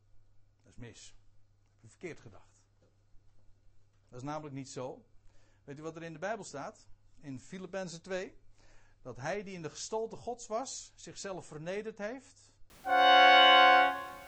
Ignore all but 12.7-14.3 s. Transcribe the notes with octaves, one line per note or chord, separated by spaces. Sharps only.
C#4 F4 C5 F#5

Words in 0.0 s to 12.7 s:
dat is mis. Dat heb u verkeerd gedacht. Dat is namelijk niet zo. Weet u wat er in de Bijbel staat? In Filippenzen 2 dat hij die in de gestalte Gods was, zichzelf vernederd heeft